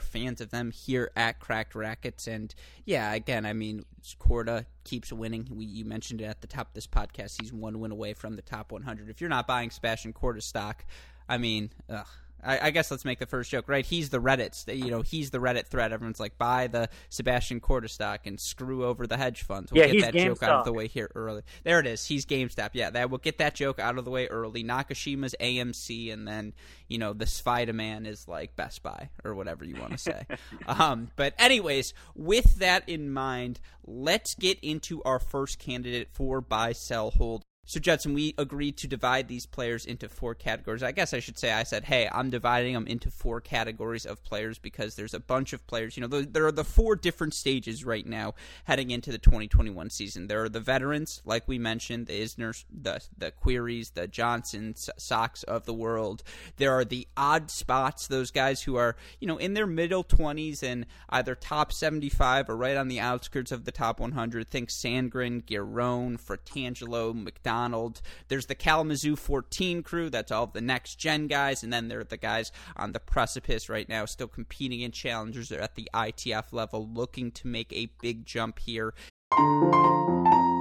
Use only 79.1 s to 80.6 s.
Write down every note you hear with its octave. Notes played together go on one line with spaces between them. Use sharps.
C6
D3 A#5
F3
C6
F3 A#5
F2
A5
F2 A#5